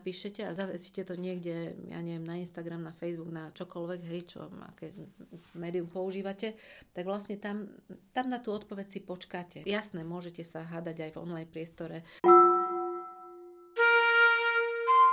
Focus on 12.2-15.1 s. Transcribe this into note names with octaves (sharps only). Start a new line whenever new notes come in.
F4 F#5 E6
A#4
C6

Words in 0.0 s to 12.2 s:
napíšete a zavesíte to niekde, ja neviem, na Instagram, na Facebook, na čokoľvek, hej, čo, aké médium používate, tak vlastne tam, tam na tú odpoveď si počkáte. Jasné, môžete sa hádať aj v online priestore